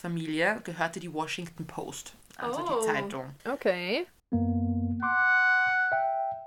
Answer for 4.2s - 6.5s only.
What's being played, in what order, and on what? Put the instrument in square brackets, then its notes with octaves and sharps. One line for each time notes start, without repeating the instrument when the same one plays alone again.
[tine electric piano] F#2 A#3 B3
[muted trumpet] F#5 [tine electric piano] C6 D6
[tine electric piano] E5 G5